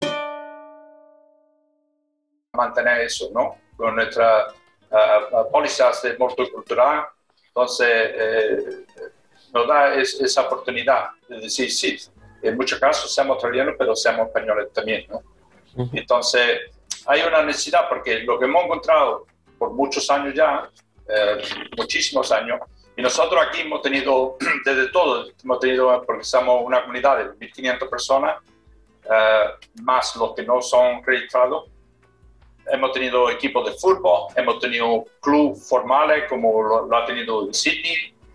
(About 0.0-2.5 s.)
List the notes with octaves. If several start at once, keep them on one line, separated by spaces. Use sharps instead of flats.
D4 D5 D#5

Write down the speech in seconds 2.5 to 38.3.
mantener eso, ¿no? Con nuestra uh, pólizas de multicultural, entonces eh, nos da esa oportunidad de decir, sí, en muchos casos somos australianos, pero somos españoles también, ¿no? Entonces, hay una necesidad, porque lo que hemos encontrado por muchos años ya, eh, muchísimos años, y nosotros aquí hemos tenido, desde todo, hemos tenido, porque somos una comunidad de 1.500 personas, eh, más los que no son registrados, hemos tenido equipos de fútbol, hemos tenido clubes formales como lo, ha tenido en Sydney,